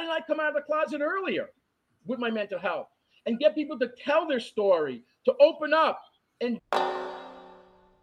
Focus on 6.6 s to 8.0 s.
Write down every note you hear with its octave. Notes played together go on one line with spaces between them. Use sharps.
F#3 C4 D4